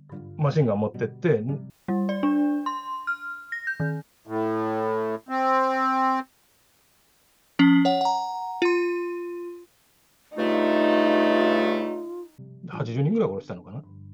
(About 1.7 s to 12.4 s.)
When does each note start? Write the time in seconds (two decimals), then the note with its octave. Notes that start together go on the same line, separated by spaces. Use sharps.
1.88 G3
2.09 D5
2.23 D4
2.66 C6
3.07 F6
3.52 A#6
3.67 G6
3.80 D#3
4.27 A2
5.29 C4
7.59 F3 C#4 C7 F#7
7.85 C#5 F#5
8.01 F#5 A#5
8.62 F4 C6
10.37 G2 C#3 A3 D#4 F4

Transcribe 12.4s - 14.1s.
80人ぐらい殺したのかな。